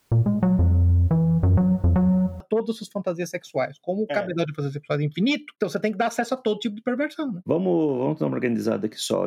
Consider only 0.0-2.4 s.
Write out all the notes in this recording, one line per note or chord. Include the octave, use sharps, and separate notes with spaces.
A#2
G#3
F#3
F2
E3
F#2
F#3
F2
F#3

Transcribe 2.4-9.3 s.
todas as suas fantasias sexuais. Como o é. cabedal de fantasias sexuais é infinito, então você tem que dar acesso a todo tipo de perversão. Né? Vamos, vamos dar uma organizada aqui só.